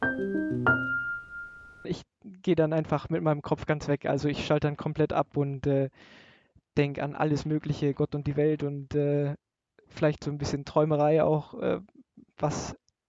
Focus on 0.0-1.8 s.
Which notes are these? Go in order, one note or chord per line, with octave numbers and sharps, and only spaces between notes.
C4 G6
G3
D#4
B2
C4 F6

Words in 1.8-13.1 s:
ich gehe dann einfach mit meinem Kopf ganz weg. Also ich schalte dann komplett ab und äh, denke an alles Mögliche, Gott und die Welt und äh, vielleicht so ein bisschen Träumerei auch, äh, was